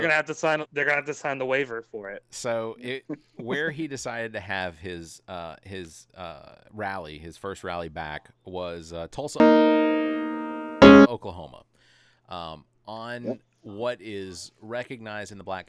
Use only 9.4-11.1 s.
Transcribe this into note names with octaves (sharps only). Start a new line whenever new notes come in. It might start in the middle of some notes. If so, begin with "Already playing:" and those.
Already playing: A#3 D#4
G#3 C#4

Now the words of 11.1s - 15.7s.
Oklahoma, um, on what is recognized in the black